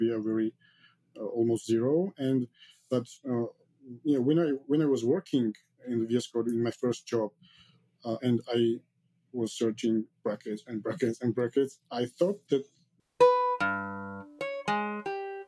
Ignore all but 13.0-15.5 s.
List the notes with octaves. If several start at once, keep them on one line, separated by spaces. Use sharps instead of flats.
B4
G2
C#5
G#3
G4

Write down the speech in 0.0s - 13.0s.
were very almost zero and but you know when I when I was working in VS Code in my first job uh, and I was searching brackets and brackets and brackets. I thought that